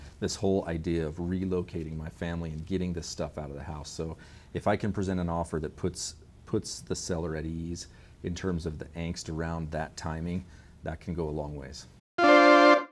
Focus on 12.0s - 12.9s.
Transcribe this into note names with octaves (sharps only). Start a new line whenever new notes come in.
D4 F4 C5